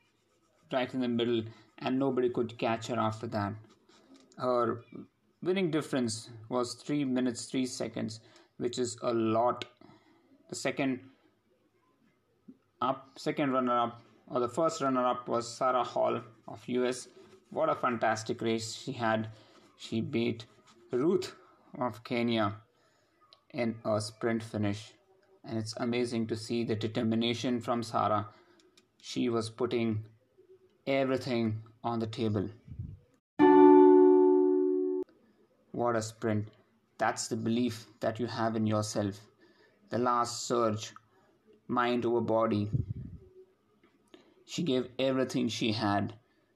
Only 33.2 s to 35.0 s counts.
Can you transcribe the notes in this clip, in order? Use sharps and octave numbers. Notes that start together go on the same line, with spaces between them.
D4 F#4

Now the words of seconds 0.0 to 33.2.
right in the middle, and nobody could catch her after that. Her winning difference was 3 minutes 3 seconds, which is a lot. The second up, second runner up, or the first runner up was Sarah Hall of US. What a fantastic race she had. She beat Ruth of Kenya in a sprint finish and it's amazing to see the determination from Sarah. She was putting everything on the table.